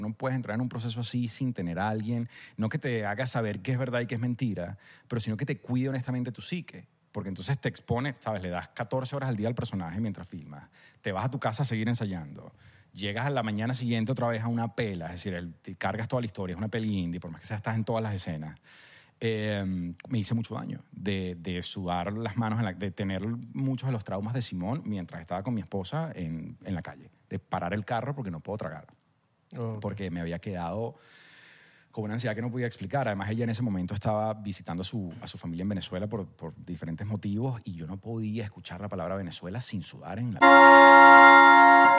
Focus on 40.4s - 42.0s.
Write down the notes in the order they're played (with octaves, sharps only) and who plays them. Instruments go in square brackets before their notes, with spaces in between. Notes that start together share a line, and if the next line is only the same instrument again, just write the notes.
[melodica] C#4 F4 F5 A#5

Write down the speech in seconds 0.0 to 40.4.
no puedes entrar en un proceso así sin tener a alguien, no que te haga saber qué es verdad y qué es mentira, pero sino que te cuide honestamente tu psique. Porque entonces te expone, ¿sabes? Le das 14 horas al día al personaje mientras filmas. Te vas a tu casa a seguir ensayando. Llegas a la mañana siguiente otra vez a una pela, es decir, el- te cargas toda la historia, es una peli indie, por más que sea, estás en todas las escenas. Eh, me hice mucho daño de, de sudar las manos, en la- de tener muchos de los traumas de Simón mientras estaba con mi esposa en, en la calle. De parar el carro porque no puedo tragar. Ok. Porque me había quedado con una ansiedad que no podía explicar. Además, ella en ese momento estaba visitando a su, a su familia en Venezuela por, por diferentes motivos y yo no podía escuchar la palabra Venezuela sin sudar en la